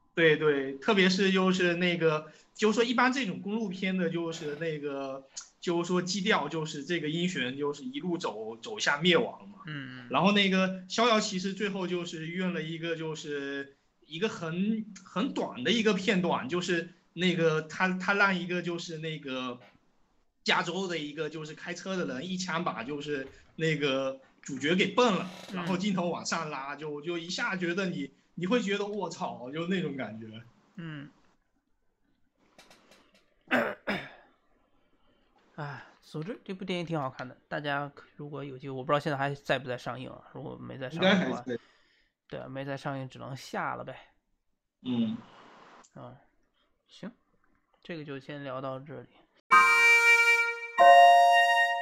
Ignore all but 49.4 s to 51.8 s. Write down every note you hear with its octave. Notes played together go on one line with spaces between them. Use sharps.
A#4 C6 D#6 G6
C#5 F5 A#5 C6